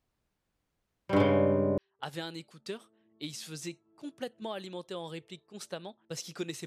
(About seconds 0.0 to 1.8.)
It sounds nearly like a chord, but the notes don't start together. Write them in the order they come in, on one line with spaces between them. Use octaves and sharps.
G3 G2 G#3 C#3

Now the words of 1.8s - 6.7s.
avait un écouteur et il se faisait complètement alimenter en répliques constamment parce qu'il connaissait